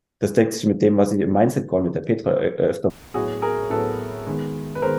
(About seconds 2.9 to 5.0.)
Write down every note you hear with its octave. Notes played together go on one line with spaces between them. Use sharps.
A2 F#3 B3 F#4 G#4
G#4 A#4
A2 F#3 B3 A4 B4
D#3 G#3 B3
B4
D#3 G#3 B3 A#4 C5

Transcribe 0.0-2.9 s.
das deckt sich mit dem, was ich im Mindset Call mit der Petra äh, öfter